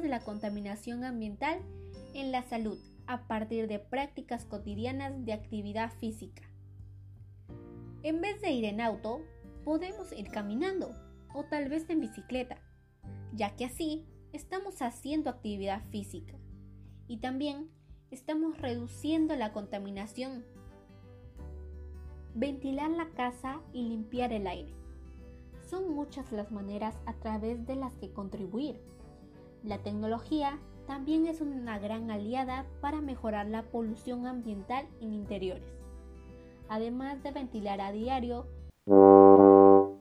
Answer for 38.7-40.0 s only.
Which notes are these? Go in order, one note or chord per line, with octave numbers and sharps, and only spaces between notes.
G2
G2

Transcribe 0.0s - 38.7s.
de la contaminación ambiental en la salud a partir de prácticas cotidianas de actividad física. En vez de ir en auto, podemos ir caminando o tal vez en bicicleta, ya que así estamos haciendo actividad física y también estamos reduciendo la contaminación. Ventilar la casa y limpiar el aire. Son muchas las maneras a través de las que contribuir. La tecnología también es una gran aliada para mejorar la polución ambiental en interiores, además de ventilar a diario